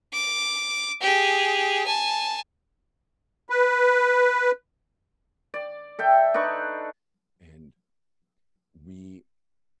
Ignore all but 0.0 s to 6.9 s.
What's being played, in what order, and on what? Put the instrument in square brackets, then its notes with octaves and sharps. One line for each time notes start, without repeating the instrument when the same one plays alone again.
[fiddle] D6
G4 G#4
G#5 A5
[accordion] B4
[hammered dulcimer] D5
A4 E5 G5
D4 D#4 B4 C#6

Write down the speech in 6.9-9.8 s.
And we